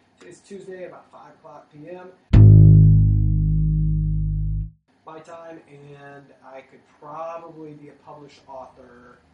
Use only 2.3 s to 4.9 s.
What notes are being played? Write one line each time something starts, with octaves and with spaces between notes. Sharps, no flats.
G#1 D#3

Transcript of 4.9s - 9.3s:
my time, and I could probably be a published author